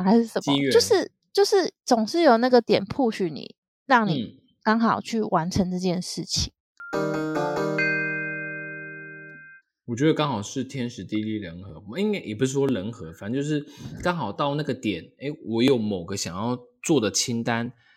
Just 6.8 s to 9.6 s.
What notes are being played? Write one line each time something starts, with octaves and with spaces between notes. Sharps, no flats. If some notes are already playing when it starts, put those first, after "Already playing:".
Already playing: F6
D#3 G3
D#3
D3 F3
D#3 G3
G6 C7 D#7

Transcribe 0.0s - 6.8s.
还是什么？就是就是总是有那个点 push 你，让你刚好去完成这件事情。